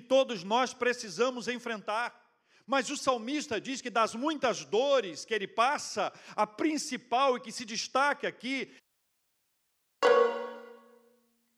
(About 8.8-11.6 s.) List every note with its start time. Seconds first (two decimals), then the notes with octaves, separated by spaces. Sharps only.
10.03 A#3 B4 C#5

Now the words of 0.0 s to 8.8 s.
todos nós precisamos enfrentar. Mas o salmista diz que das muitas dores que ele passa, a principal e que se destaca aqui